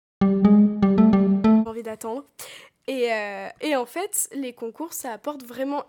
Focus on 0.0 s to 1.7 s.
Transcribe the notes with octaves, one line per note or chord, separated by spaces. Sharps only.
G3
G#3
G3
A3
G3
A3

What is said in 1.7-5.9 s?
envie d'attendre. Et, et, en fait les concours ça apporte vraiment